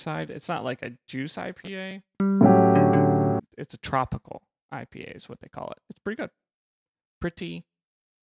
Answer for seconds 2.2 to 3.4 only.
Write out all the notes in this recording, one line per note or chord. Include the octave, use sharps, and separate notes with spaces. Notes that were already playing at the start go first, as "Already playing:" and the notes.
Already playing: G3
A2 F#3 C#4 G4
D3
D3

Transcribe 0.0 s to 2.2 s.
side. It's not like a juice IPA.